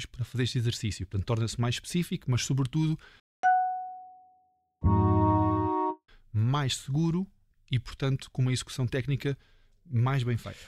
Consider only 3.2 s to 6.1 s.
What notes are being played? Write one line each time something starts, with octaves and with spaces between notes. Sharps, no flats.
F#5 F#6
F2 G#2 D#4 F#4